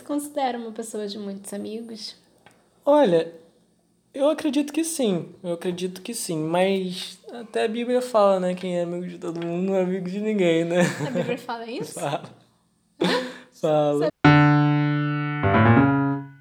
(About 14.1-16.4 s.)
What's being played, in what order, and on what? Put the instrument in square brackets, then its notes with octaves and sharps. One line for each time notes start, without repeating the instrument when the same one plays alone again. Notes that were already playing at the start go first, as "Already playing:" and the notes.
[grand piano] D3
G2
A2
A#2
C#3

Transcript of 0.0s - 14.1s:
considera uma pessoa de muitos amigos? Olha, eu acredito que sim. Eu acredito que sim. Mas até a Bíblia fala, né? Quem é amigo de todo mundo não é amigo de ninguém, né? A Bíblia fala isso? Fala. fala,